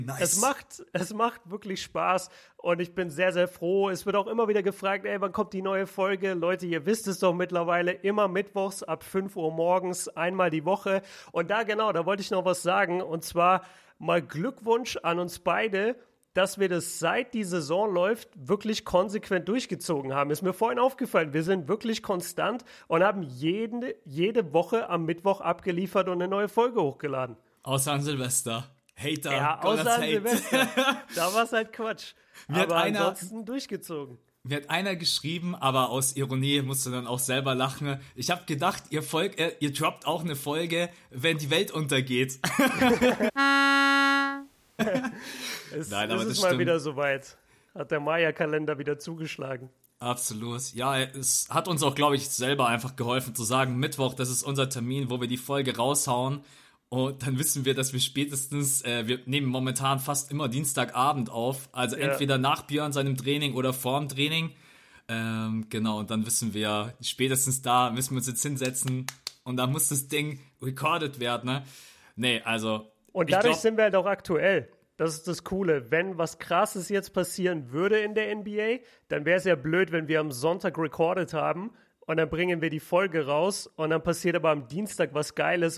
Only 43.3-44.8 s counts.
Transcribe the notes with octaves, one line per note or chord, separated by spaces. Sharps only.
C#4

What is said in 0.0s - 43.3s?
Es, nice. Es macht, es macht wirklich Spaß und ich bin sehr, sehr froh. Es wird auch immer wieder gefragt, ey, wann kommt die neue Folge? Leute, ihr wisst es doch mittlerweile, immer mittwochs ab 5 Uhr morgens, einmal die Woche. Und da genau, da wollte ich noch was sagen und zwar mal Glückwunsch an uns beide dass wir das seit die Saison läuft wirklich konsequent durchgezogen haben. Ist mir vorhin aufgefallen. Wir sind wirklich konstant und haben jede, jede Woche am Mittwoch abgeliefert und eine neue Folge hochgeladen. Außer an Silvester. Hater. Ja, außer an Silvester. da war es halt Quatsch. Mir aber einer, ansonsten durchgezogen. Mir hat einer geschrieben, aber aus Ironie musste dann auch selber lachen. Ich habe gedacht, ihr folgt, äh, ihr droppt auch eine Folge, wenn die Welt untergeht.